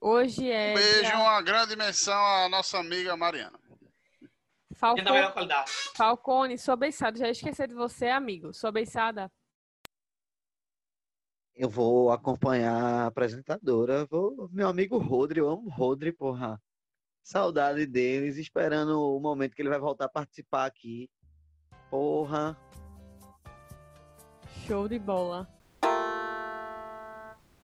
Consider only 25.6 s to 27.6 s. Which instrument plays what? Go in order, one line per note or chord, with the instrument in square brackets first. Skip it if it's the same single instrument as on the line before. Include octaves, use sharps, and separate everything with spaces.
[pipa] A3 A#3 F4 G4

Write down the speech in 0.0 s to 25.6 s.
Hoje é. Um beijo, dia... uma grande menção à nossa amiga Mariana. Falcone, Falcone sua beiçada. Já esqueci de você, amigo. Sua beiçada. Eu vou acompanhar a apresentadora. Vou... Meu amigo Rodri, eu amo Rodri, porra. Saudade deles, esperando o momento que ele vai voltar a participar aqui. Porra. Show de bola.